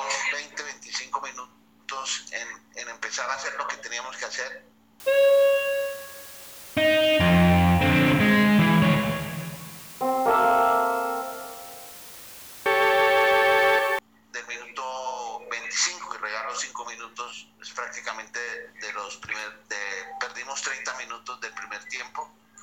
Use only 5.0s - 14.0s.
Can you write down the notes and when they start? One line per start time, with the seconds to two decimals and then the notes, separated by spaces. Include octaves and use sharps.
5.07 C#5
6.77 D#4
7.20 F2
7.81 D3 C4
8.20 G#3
8.59 E3
8.82 D2 C#5
10.01 C4
10.26 A#3 A4 E5
12.66 G4 A4 C#5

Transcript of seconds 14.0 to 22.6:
del minuto 25 que regaló 5 minutos es prácticamente de los primer, de, perdimos 30 minutos del primer tiempo